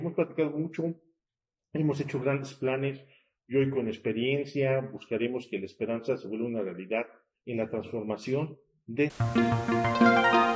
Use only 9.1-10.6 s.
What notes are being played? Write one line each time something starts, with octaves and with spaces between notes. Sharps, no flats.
A#2
A#3 F4
A#2
A#3 F4
A#2 C6
C5
A#3 F4 F5
A#2 G5
A#5
A#3 F4 D#6